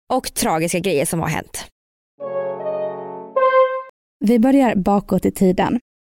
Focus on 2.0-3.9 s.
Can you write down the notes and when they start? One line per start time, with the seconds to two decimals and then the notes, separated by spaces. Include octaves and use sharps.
2.21 C#3 F#3 A3 C#5
2.60 D#5
3.36 C5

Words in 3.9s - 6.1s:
Vi börjar bakåt i tiden.